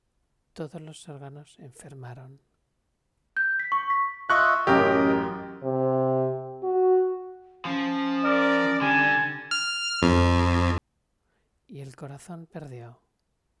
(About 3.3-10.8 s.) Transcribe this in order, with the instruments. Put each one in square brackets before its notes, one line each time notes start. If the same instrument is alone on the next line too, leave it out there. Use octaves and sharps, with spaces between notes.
[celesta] G6
B6
C#6
B6
[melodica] F4 D#5 E5 [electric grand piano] C#6 F#6
[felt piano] A1 F#2 [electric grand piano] G4 [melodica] A#4 D#5
[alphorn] C3
F#4
[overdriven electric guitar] F3 [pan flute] C#4
[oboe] A#4 [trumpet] D5
[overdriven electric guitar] D3 [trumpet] G3 [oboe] G#5
[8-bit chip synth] F6
F2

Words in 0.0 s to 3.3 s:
todos los órganos enfermaron